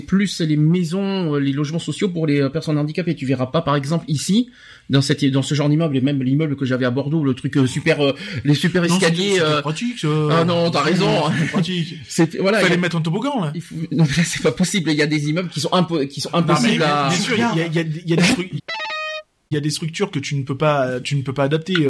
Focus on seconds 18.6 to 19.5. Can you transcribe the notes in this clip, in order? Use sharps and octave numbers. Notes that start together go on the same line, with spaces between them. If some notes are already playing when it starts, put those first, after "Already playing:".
E5
A5
D#5
A5
D#5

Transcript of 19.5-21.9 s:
y a des structures que tu ne peux pas tu ne peux pas adapter.